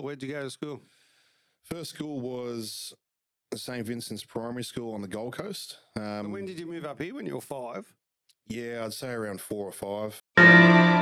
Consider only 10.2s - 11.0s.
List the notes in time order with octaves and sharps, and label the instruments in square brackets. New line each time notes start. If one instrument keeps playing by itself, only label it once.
[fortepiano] F3 [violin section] D4 E4 D6 [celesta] A#6